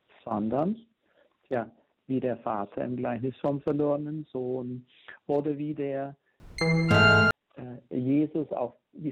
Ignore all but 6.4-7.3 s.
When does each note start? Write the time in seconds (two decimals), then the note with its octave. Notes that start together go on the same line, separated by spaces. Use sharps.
6.58 E3 C7
6.91 G#2 A3 F6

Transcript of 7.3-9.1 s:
äh, Jesus auf die